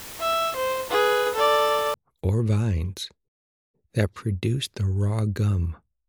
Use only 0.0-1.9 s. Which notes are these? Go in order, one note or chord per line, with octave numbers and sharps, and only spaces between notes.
E5
C5
G#4 B4
A4 D5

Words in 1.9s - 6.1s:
or vines that produce the raw gum